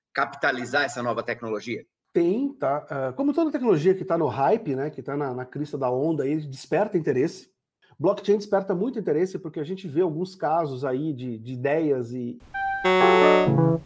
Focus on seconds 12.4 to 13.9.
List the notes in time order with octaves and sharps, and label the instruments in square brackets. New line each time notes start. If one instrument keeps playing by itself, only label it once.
[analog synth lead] G5
[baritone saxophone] F#3
[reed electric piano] F4 G4 C#5 [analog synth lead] A4
[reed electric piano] D4 D5 D#5
[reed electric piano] A2 E3 [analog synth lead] C#3
[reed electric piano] E3